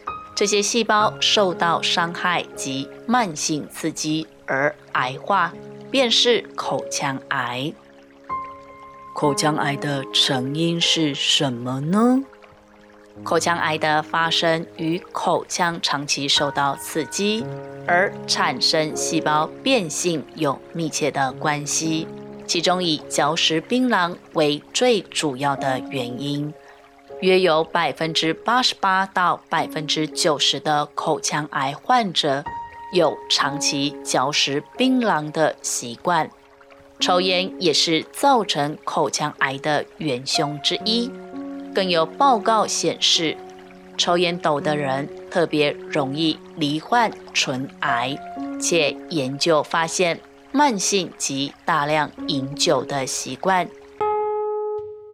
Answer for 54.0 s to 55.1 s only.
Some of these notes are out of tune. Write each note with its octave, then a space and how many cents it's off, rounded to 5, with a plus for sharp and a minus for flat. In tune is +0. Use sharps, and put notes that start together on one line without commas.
G#4 +30